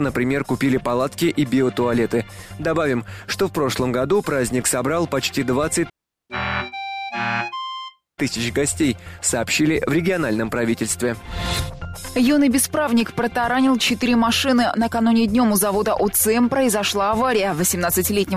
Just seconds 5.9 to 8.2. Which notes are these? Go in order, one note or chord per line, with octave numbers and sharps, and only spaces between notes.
E2 B2 G3 G5
G5
A#2 G3 A#3 G#5
C6